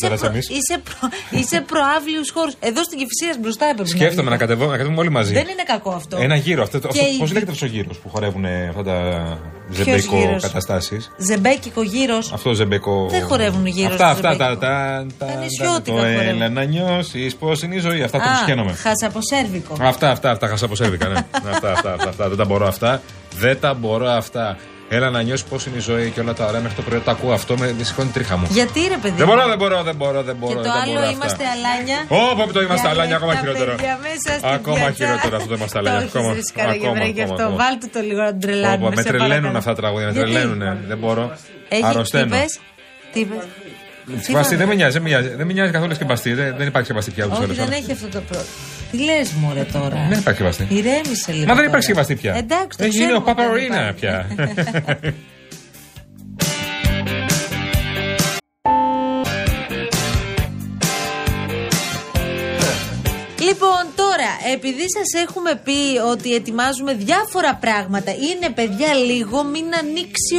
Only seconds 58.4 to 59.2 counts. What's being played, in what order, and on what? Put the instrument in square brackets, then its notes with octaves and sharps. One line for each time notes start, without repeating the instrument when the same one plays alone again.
[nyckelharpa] C4 [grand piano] A5